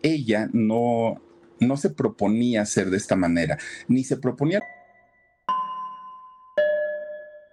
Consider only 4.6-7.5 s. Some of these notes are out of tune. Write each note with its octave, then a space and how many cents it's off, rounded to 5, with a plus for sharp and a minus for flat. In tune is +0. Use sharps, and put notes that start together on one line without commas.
F5 +15
C6 -35
D5 +40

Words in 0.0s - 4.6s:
ella no, no se proponía hacer de esta manera, ni se proponía